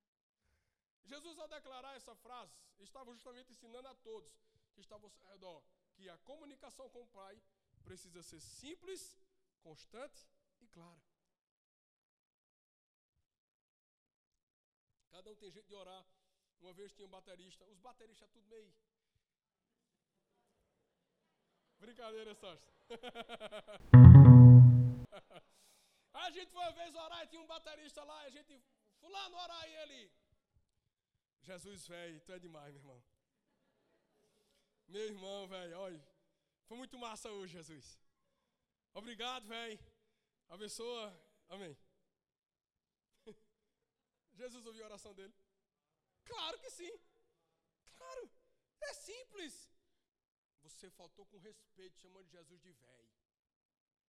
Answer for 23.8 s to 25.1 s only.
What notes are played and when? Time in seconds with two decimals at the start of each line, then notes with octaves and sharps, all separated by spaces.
23.94 B2
24.04 F2
24.15 C#3
24.25 B2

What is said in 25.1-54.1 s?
a gente foi uma vez orar e tinha um baterista lá, a gente, fulano, orar e ele. Jesus, velho, tu é demais, meu irmão. Meu irmão, velho, olha, foi muito massa hoje, Jesus. Obrigado, velho. Abençoa. Amém. Jesus ouviu a oração dele? Claro que sim. Claro. É simples. Você faltou com respeito, chamando Jesus de velho.